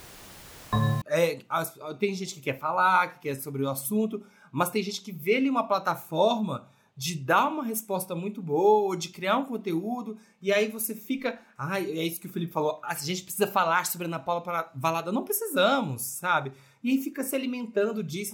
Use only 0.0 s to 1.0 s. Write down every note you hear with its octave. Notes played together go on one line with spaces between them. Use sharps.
A2 D3 C6